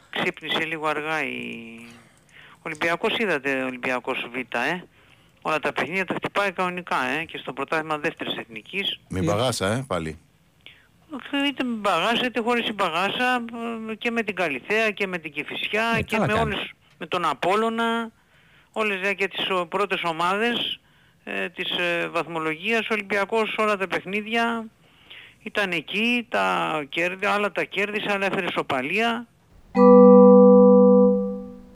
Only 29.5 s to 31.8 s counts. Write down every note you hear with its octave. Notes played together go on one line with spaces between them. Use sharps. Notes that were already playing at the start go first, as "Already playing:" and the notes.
G3 B3 B4 B5 D6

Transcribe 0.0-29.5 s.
ξύπνησε λίγο αργά η... Ο Ολυμπιακός είδατε ο Ολυμπιακός Β, ε. Όλα τα παιχνίδια τα χτυπάει κανονικά, ε. Και στο πρωτάθλημα δεύτερης εθνικής. Μην παγάσα, ε, πάλι. Είτε με μπαγάσα είτε χωρίς μπαγάσα ε, και με την Καλυθέα και με την Κηφισιά Ε, και καλά με κάνεις. όλες, με τον Απόλλωνα, όλες δηλαδή, και τις ο, πρώτες ομάδες ε, της ε, βαθμολογίας, ο Ολυμπιακός όλα τα παιχνίδια Ήταν εκεί, τα κέρδη, άλλα τα κέρδισε, άλλα έφερε σοπαλία.